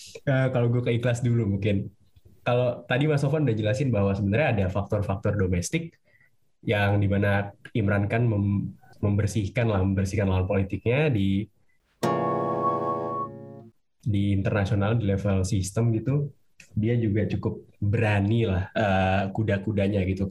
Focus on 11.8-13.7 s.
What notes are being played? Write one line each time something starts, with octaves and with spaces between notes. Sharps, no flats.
E2 A2 C#3 F3 A#3 C#6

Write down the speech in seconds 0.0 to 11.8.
eh, kalau gue ke ikhlas dulu mungkin. Kalau tadi Mas Sofan udah jelasin bahwa sebenarnya ada faktor-faktor domestik yang di mana Imran Khan mem- membersihkan lah, membersihkan lawan politiknya di